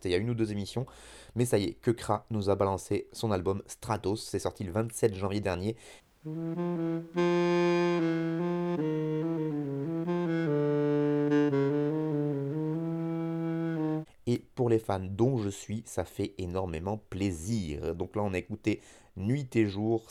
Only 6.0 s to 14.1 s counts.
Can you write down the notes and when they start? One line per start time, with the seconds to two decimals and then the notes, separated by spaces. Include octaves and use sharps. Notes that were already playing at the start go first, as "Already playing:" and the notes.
6.25 D#3
6.34 E3
6.55 F3
6.76 E3
7.16 F3
8.00 E3
8.40 F3
8.77 D3
8.81 D#3
9.23 E3
9.38 D#3
9.51 D3
9.65 C#3
9.85 E3
10.06 F3
10.27 E3
10.47 D3
11.29 D3
11.50 C#3
11.71 D3
11.91 D#3
12.12 D3
12.33 C#3
12.53 D#3
12.74 E3
13.76 D#3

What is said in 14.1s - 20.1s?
Et pour les fans dont je suis, ça fait énormément plaisir. Donc là, on a écouté Nuit et Jour.